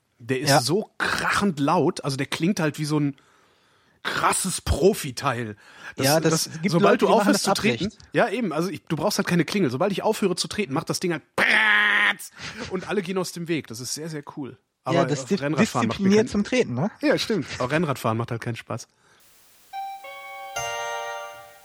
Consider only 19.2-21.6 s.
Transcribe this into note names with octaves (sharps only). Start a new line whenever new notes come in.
G5
C#5 G5
A#4 D5 F5